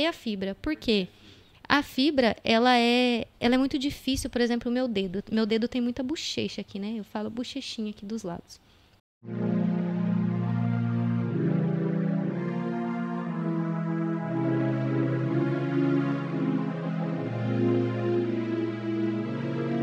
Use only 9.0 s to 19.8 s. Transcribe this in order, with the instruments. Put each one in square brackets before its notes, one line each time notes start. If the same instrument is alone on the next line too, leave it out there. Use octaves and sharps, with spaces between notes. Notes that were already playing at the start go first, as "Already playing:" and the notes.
[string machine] A#2 F3 G#3
A#2 F3 A#3
C#3 E3 G3
F3 A#3 F4
E3 G#3 E4
C3 E3 G#3 C#4 E4
C#3 E3 G#3 C#4 F4
C#3 E3 G#3 C4
A#2 G#3 C4 F4
A#2 G#3 E4
C#3 F3 A#3 E4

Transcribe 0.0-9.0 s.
a fibra. Por quê? A fibra, ela é, ela é muito difícil, por exemplo, o meu dedo. Meu dedo tem muita bochecha aqui, né? Eu falo bochechinha aqui dos lados.